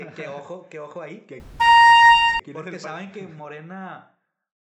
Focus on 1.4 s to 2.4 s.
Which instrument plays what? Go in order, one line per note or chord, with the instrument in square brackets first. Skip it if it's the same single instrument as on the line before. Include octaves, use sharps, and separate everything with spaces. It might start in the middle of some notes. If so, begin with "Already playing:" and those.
[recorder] A#5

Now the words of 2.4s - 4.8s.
porque saben que Morena